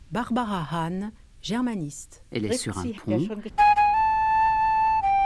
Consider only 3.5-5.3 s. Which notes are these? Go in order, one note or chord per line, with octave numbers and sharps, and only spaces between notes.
G#5
G#5
A5
G5